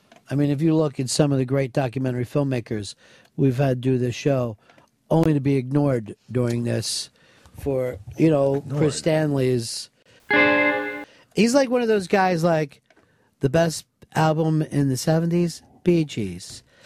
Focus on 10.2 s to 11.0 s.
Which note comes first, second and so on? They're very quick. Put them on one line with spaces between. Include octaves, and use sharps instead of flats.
G#4 D4 C5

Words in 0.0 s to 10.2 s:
I mean, if you look at some of the great documentary filmmakers we've had do this show, only to be ignored during this for, you know, Chris Stanley is.